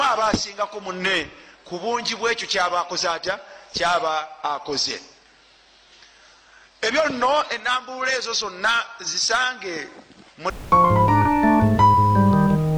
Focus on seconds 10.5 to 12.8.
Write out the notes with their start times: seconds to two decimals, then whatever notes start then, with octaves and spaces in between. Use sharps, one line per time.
10.72 F3 C#6
10.84 C6
10.90 G#2
10.96 B5
11.08 D4 A#5
11.25 D4
11.43 A3
11.61 G#2
11.79 G#2 B5
11.97 G#2
12.15 G3
12.33 D#3
12.50 D#3